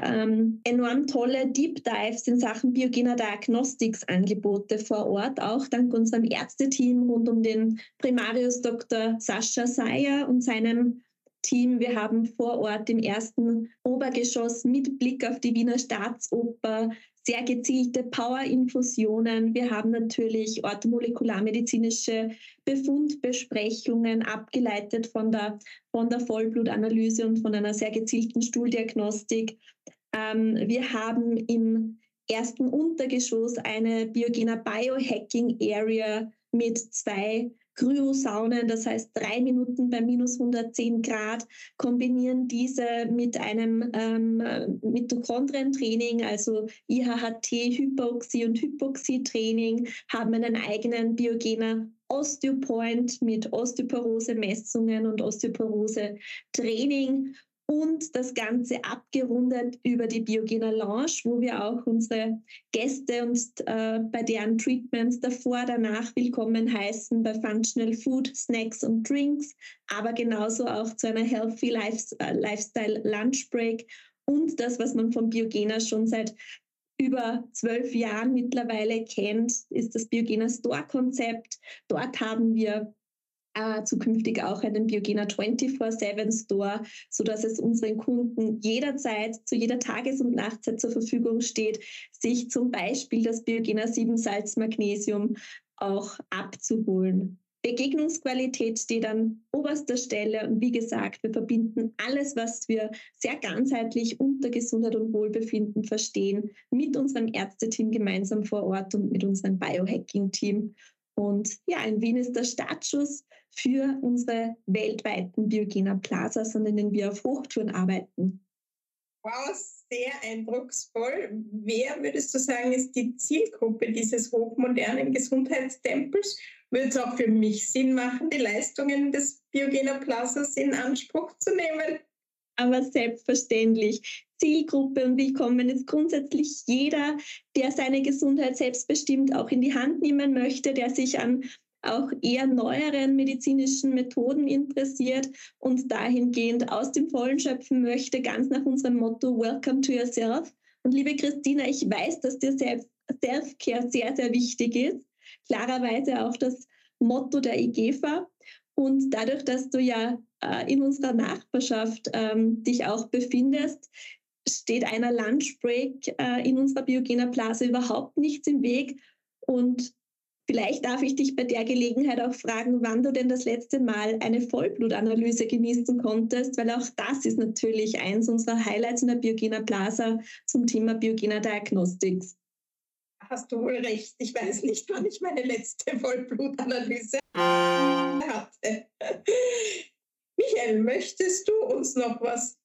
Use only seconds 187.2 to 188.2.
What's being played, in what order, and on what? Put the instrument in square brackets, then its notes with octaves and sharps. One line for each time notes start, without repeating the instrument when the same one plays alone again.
[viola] F3 G5
[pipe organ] C#4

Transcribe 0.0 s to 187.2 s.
ähm, enorm tolle Deep Dives in Sachen Biogena Diagnostics angeboten Angebote vor Ort, auch dank unserem Ärzteteam rund um den Primarius Dr. Sascha Seyer und seinem Team. Wir haben vor Ort im ersten Obergeschoss mit Blick auf die Wiener Staatsoper sehr gezielte Power-Infusionen. Wir haben natürlich orthomolekularmedizinische Befundbesprechungen abgeleitet von der, von der Vollblutanalyse und von einer sehr gezielten Stuhldiagnostik. Ähm, wir haben im ersten Untergeschoss eine Biogena Biohacking Area mit zwei Kryosaunen, das heißt drei Minuten bei minus 110 Grad, kombinieren diese mit einem ähm, Mitochondrientraining, also IHHT, Hyperoxie und Hypoxie-Training, haben einen eigenen biogener Osteopoint mit Osteoporose-Messungen und Osteoporose-Training und das Ganze abgerundet über die Biogena Lounge, wo wir auch unsere Gäste und äh, bei deren Treatments davor, danach willkommen heißen bei Functional Food, Snacks und Drinks, aber genauso auch zu einer Healthy Lifestyle Lunch Break und das, was man von Biogena schon seit über zwölf Jahren mittlerweile kennt, ist das Biogena Store Konzept. Dort haben wir äh, zukünftig auch einen Biogena 24-7 Store, so dass es unseren Kunden jederzeit, zu jeder Tages- und Nachtzeit zur Verfügung steht, sich zum Beispiel das Biogena 7 Salz Magnesium auch abzuholen. Begegnungsqualität steht an oberster Stelle und wie gesagt, wir verbinden alles, was wir sehr ganzheitlich unter Gesundheit und Wohlbefinden verstehen, mit unserem Ärzteteam gemeinsam vor Ort und mit unserem Biohacking-Team. Und ja, in Wien ist der Startschuss für unsere weltweiten Biogena Plazas, an denen wir auf Hochtouren arbeiten. Wow, sehr eindrucksvoll. Wer würdest du sagen, ist die Zielgruppe dieses hochmodernen Gesundheitstempels? Würde es auch für mich Sinn machen, die Leistungen des Biogena Plazas in Anspruch zu nehmen? Aber selbstverständlich. Zielgruppe und willkommen ist grundsätzlich jeder, der seine Gesundheit selbstbestimmt auch in die Hand nehmen möchte, der sich an auch eher neueren medizinischen Methoden interessiert und dahingehend aus dem Vollen schöpfen möchte, ganz nach unserem Motto Welcome to yourself. Und liebe Christina, ich weiß, dass dir Self-Care sehr, sehr wichtig ist. Klarerweise auch das Motto der IGFA. Und dadurch, dass du ja äh, in unserer Nachbarschaft ähm, dich auch befindest, steht einer Lunchbreak äh, in unserer Biogener Blase überhaupt nichts im Weg. Und vielleicht darf ich dich bei der Gelegenheit auch fragen, wann du denn das letzte Mal eine Vollblutanalyse genießen konntest, weil auch das ist natürlich eins unserer Highlights in der Biogener Plaza zum Thema Biogener Diagnostics. Hast du wohl recht. Ich weiß nicht, wann ich meine letzte Vollblutanalyse